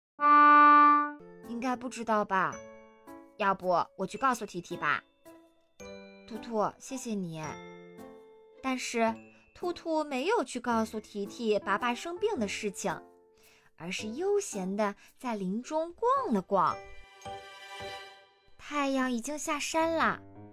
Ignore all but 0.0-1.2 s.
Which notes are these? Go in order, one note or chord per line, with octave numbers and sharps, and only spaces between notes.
D4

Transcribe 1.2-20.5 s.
应该不知道吧？要不我去告诉提提吧。”兔兔，谢谢你。但是兔兔没有去告诉提提拔拔生病的事情，而是悠闲地在林中逛了逛。太阳已经下山了，